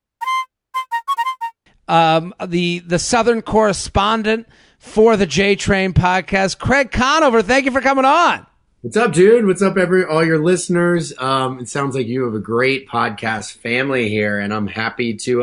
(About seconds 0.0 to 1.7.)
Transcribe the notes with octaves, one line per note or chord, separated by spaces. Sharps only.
A#5
C6
C6
A#5
C#6
A#5
C6
A#5